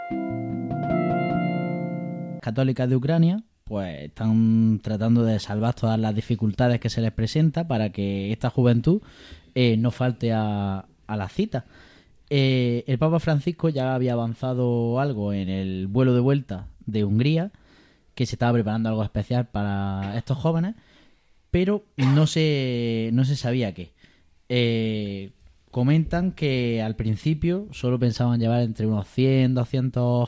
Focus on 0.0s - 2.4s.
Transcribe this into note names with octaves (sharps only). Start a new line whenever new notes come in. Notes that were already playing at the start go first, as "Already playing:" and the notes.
Already playing: F5
G3 C4 E4
A#2
F#3 B3
D3 F5
F5
F3 A#3 D4 F4 E5
C#3 F5
F3 A#3 D4 F5